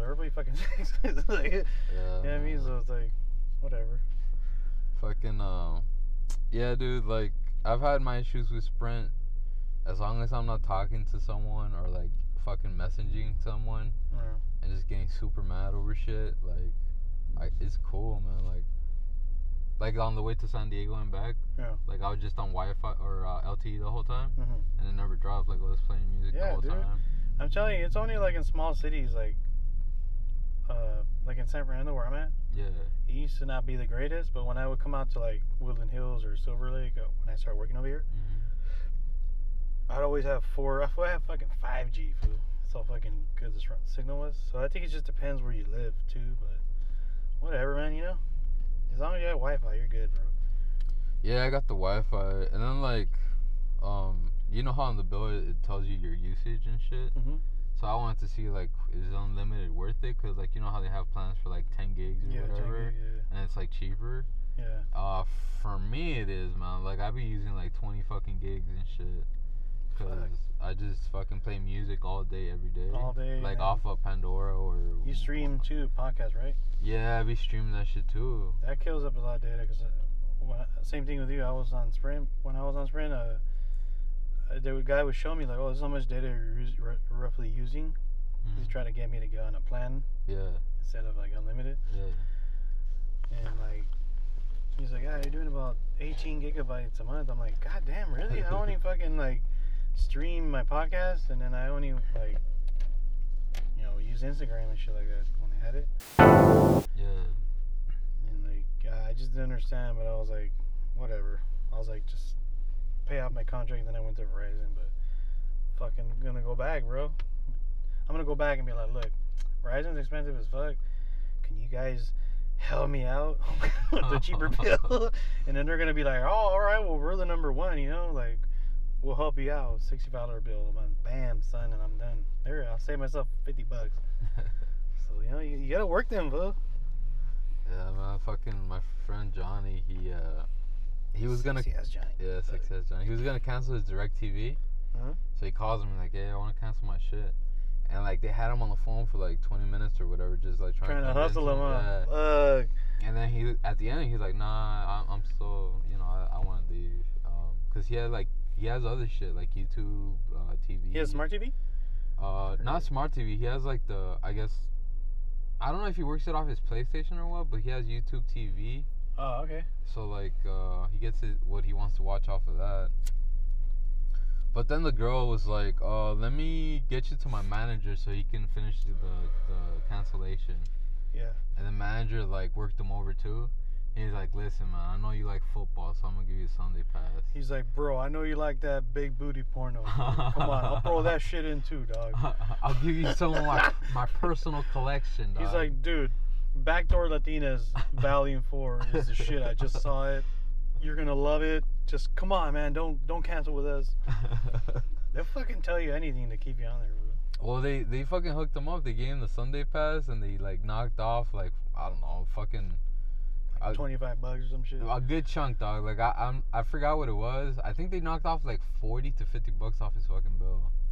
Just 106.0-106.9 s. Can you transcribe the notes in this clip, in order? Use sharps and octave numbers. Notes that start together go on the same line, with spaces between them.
G1 F2 A2 A4 B4 F#5